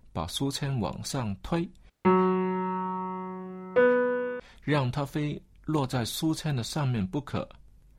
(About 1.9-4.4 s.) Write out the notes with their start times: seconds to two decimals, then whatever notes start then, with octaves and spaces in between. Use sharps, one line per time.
2.05 F#3
3.76 B3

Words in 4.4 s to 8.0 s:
让他飞落在书签的上面不可。